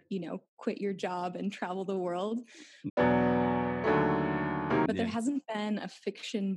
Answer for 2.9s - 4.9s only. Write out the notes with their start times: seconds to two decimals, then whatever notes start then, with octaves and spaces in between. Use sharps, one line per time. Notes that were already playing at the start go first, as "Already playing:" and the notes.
2.97 E2 B2 F#3 B3 D4
3.84 D#2 D3 F#3 A3
4.70 C3 D#3 F#3 A#3